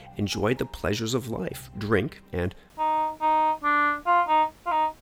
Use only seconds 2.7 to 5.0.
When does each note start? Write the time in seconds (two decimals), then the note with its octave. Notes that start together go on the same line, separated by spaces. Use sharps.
2.79 D#4
3.21 D#4
3.64 D4
4.06 F4
4.28 D#4
4.66 F4
4.71 D#4